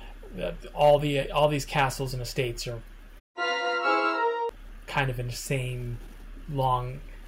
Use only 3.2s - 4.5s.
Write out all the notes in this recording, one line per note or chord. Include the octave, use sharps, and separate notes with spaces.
F4 B4 F5 A#5 F6 B6
E4 G#4 C5 C#6 E6 F6
A#4 A#5